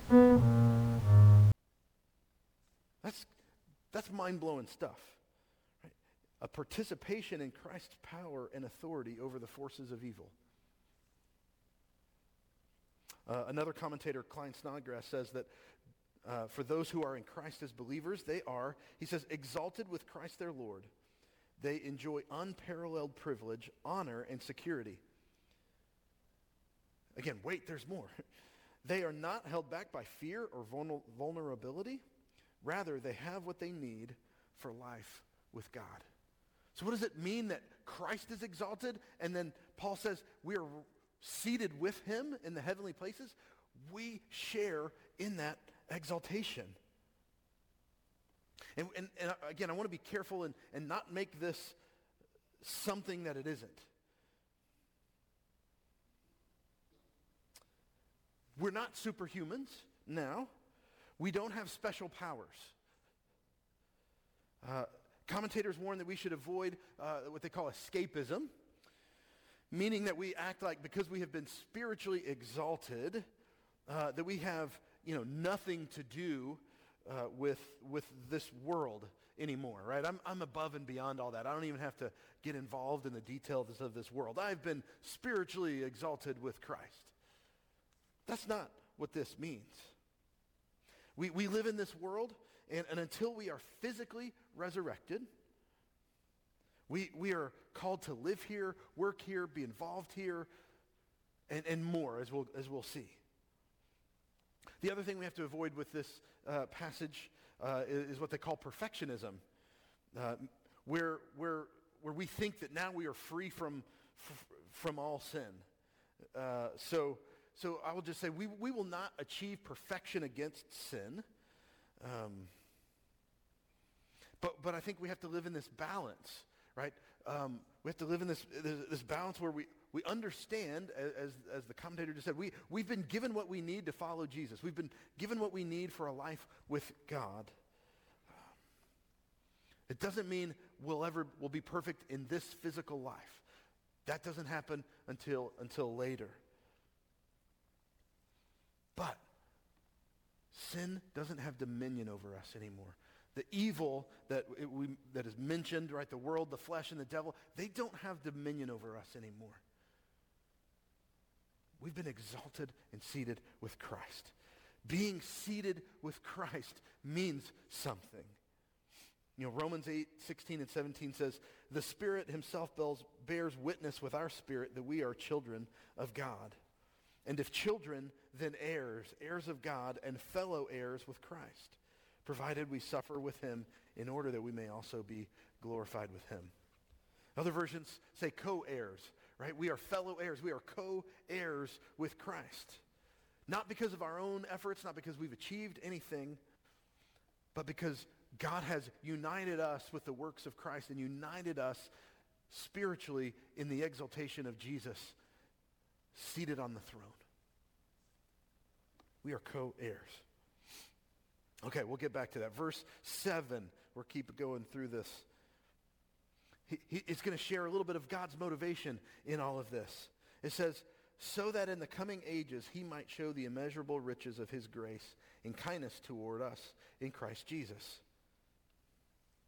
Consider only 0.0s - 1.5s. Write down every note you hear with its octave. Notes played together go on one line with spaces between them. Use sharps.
B3
A#2
G#2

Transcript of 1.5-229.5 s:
That's, that's mind blowing stuff a participation in Christ's power and authority over the forces of evil. Uh, another commentator, Klyne Snodgrass, says that uh, for those who are in Christ as believers, they are, he says, exalted with Christ their Lord. They enjoy unparalleled privilege, honor, and security. Again, wait, there's more. They are not held back by fear or vulnerability. Rather, they have what they need for life with God. So what does it mean that Christ is exalted? And then Paul says we are seated with him in the heavenly places. We share in that exaltation. And, and, and again, I want to be careful and, and not make this something that it isn't. We're not superhumans now. We don't have special powers. Uh, Commentators warn that we should avoid uh, what they call escapism, meaning that we act like because we have been spiritually exalted, uh, that we have you know, nothing to do uh, with, with this world anymore, right? I'm, I'm above and beyond all that. I don't even have to get involved in the details of this world. I've been spiritually exalted with Christ. That's not what this means. We, we live in this world and, and until we are physically resurrected, we, we are called to live here, work here, be involved here, and, and more, as we'll, as we'll see. The other thing we have to avoid with this uh, passage uh, is, what they call perfectionism, uh, where, where, where we think that now we are free from, f- from all sin. Uh, so, so I will just say we, we will not achieve perfection against sin. Um, but, but I think we have to live in this balance, right? Um, we have to live in this, this balance where we, we understand, as, as the commentator just said, we, we've been given what we need to follow Jesus. We've been given what we need for a life with God. It doesn't mean we'll ever we'll be perfect in this physical life. That doesn't happen until, until later. But Sin doesn't have dominion over us anymore. The evil that, it, we, that is mentioned, right, the world, the flesh, and the devil, they don't have dominion over us anymore. We've been exalted and seated with Christ. Being seated with Christ means something. You know, Romans 8, 16 and 17 says, The Spirit himself bears, bears witness with our spirit that we are children of God. And if children, then heirs, heirs of God, and fellow heirs with Christ, provided we suffer with him in order that we may also be glorified with him. Other versions say co-heirs, right? We are fellow heirs. We are co-heirs with Christ. Not because of our own efforts, not because we've achieved anything, but because God has united us with the works of Christ and united us spiritually in the exaltation of Jesus seated on the throne. We are co-heirs. Okay, we'll get back to that. Verse 7, we'll keep going through this. He, he, it's going to share a little bit of God's motivation in all of this. It says, so that in the coming ages he might show the immeasurable riches of his grace and kindness toward us in Christ Jesus.